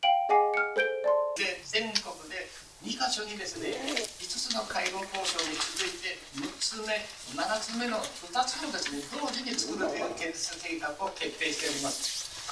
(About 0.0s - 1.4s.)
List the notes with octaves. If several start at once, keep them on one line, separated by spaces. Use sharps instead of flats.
F5 G5 D7 F#7
G#4 D#5 F#5 G#5 D6 C7
F6 C#7
A4 C5 G6 D7 G7
D5 A5 C6